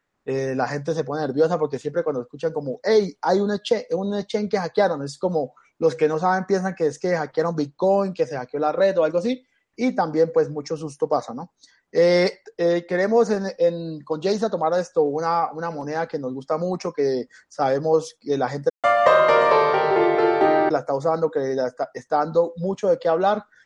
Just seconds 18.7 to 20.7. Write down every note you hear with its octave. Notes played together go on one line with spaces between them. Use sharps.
D5 F5
C5 D#5
A#4 D5
D5
A4 C5
G4 A#4
G4
F4 A4
F4 A4
D#4 G4